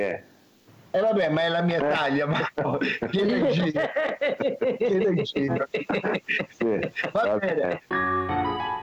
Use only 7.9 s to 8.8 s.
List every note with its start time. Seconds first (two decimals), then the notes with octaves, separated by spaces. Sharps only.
7.91 F#2 F#4 D6 G#6 A#6
8.29 A#1 D3 F3 F#5 A5
8.44 G#4 B5
8.60 G#5 A5